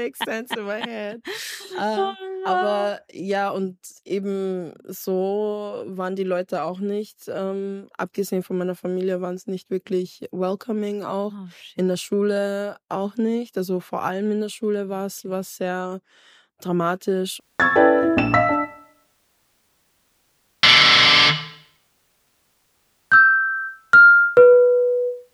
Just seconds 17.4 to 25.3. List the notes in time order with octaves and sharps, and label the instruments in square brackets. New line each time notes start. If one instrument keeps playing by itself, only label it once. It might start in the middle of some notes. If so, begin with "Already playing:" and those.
[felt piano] C#6 E6 G#6 A6
C#4 E4 A4 B4 D5 G5
E4
A#1 E7
D#5 F5 E6 B6
D4
[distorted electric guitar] B2 D3
[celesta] E6 G6
F6
B4